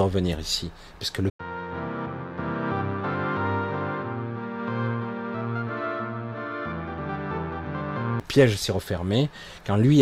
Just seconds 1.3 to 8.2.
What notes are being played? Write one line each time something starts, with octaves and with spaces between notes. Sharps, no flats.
F2 A#4
C3 E3 G3 A#3
F2
C3 E3 G3 A#3
G2 G4
D3 G3 C4 F4 A4
G2 A#4
D3 G3 C4 F4
A#2
G3 A#3
A#2 C5
G3 A#3
A#2 E5
F5
A3 D4 F4
E5
A#2
A3 D4 F4
E2 D5
G4
D3 G3
G4
E2 A4
G4
D3 G3
C5
A#2 C5